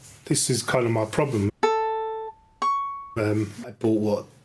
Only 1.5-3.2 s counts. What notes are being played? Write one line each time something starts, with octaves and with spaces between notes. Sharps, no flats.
A4
C#6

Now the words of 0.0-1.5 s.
this is kind of my problem.